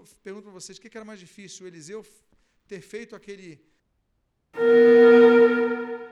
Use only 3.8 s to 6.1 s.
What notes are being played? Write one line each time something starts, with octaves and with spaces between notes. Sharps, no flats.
B3 A#4